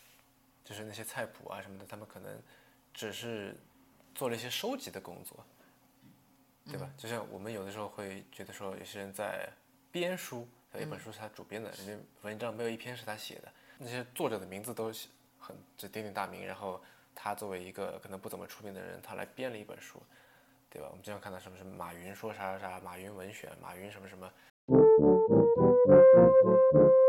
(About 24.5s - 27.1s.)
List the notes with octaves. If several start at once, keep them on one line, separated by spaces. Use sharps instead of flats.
C2 C3 D#3 A4
D2 D3 F#3 A4
A#1 A2 E3 G3 C4 A#4
E2 B2 G3 B3 B4
G2 D3 F#3 C5
C2 A#2 F3 A#3
A2 F#3 A3 C5
D#2 D3 F3 G#3 C5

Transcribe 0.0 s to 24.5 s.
就是那些菜谱啊什么的，他们可能只是做了一些收集的工作，对吧？就像我们有的时候会觉得说，有些人在编书，有一本书是他主编的，人家文章没有一篇是他写的，那些作者的名字都是很这鼎鼎大名，然后他作为一个可能不怎么出名的人，他来编了一本书，对吧？我们经常看到什么什么马云说啥啥啥，马云文选，马云什么什么，